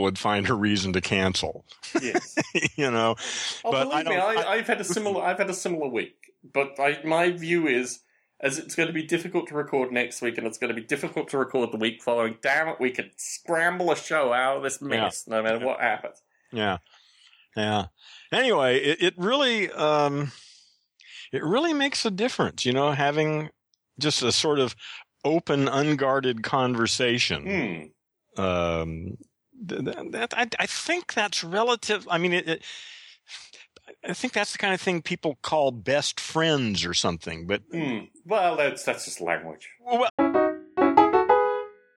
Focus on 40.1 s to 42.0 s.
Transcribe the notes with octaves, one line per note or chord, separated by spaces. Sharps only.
C#4 E4
D#4 F#4
F#4
C#4 E4
E4 G#4
F#4 A4
G#4 B4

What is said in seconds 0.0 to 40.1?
would find a reason to cancel. Yes. you know, Oh, But believe I me, I, I've had a similar. I've had a similar week, but I, my view is, as it's going to be difficult to record next week, and it's going to be difficult to record the week following. Damn it, we could scramble a show out of this mess, no matter what happens. yeah, yeah. Anyway, it, it really, um, it really makes a difference. You know, having just a sort of open, unguarded conversation. Hmm. um, th- th- that I, I think that's relative. I mean, it, it, I think that's the kind of thing people call best friends or something. But Hmm. Well, that's that's just language. well,